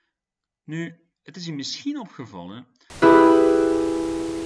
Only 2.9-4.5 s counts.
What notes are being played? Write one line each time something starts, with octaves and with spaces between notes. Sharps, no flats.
E4 G4 G#4 B4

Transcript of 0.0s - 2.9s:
Nu, het is u misschien opgevallen